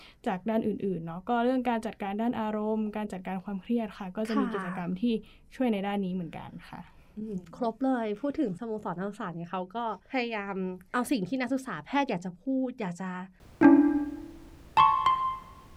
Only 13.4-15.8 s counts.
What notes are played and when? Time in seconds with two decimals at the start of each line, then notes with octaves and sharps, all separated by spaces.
13.61 C#4 D4 E4
14.77 A5 C6 C#6
15.06 C6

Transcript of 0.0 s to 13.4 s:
จากด้านอื่นๆเนาะก็เรื่องการจัดการด้านอารมณ์ การจัดการความเครียดค่ะ ก็จะมีกิจกรรมที่ช่วยในด้านนี้เหมือนกันค่ะครบเลยพูดถึงสโมสรนักศึกษาเนี่ยเขาก็พยายามเอาสิ่งที่นักศึกษาแพทย์อยากจะพูด อยากจะ